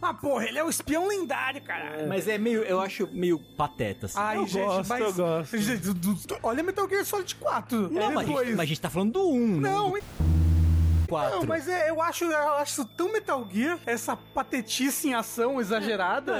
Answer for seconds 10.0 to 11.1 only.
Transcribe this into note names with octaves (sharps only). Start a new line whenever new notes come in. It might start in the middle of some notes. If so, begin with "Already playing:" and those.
E2 D#3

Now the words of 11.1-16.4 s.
4. então, mas é, eu acho, eu acho tão Metal Gear, essa patetice em ação exagerada.